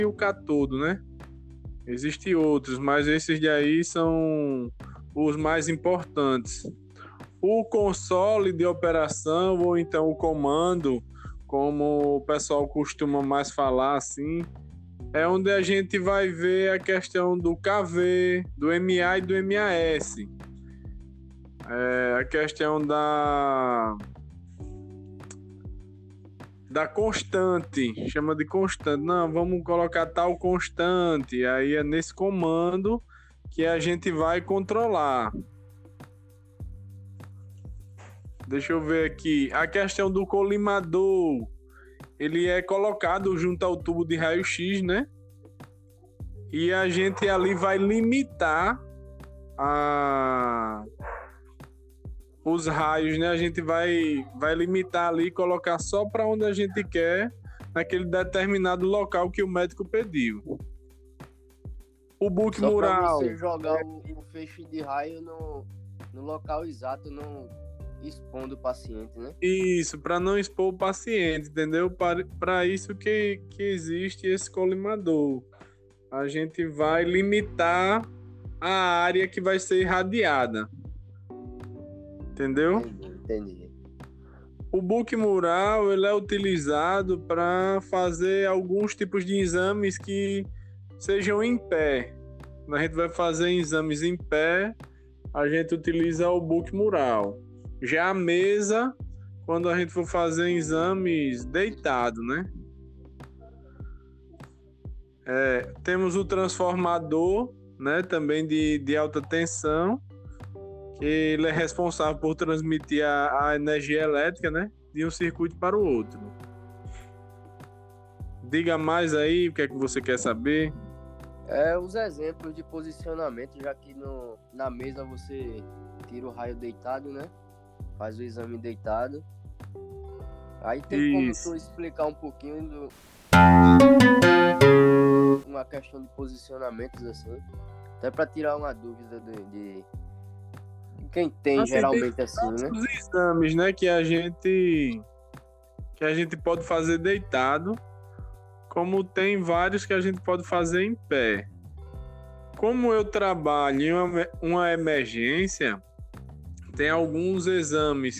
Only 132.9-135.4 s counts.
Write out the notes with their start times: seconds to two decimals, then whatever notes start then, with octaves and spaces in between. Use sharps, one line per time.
133.33 F2
133.80 C#4
134.00 B3
134.22 F3
134.61 C#3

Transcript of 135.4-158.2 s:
uma questão de posicionamentos assim, até para tirar uma dúvida de, de quem tem assim, geralmente tem assim, né? Os exames, né, que a gente que a gente pode fazer deitado, como tem vários que a gente pode fazer em pé. Como eu trabalho em uma, uma emergência, tem alguns exames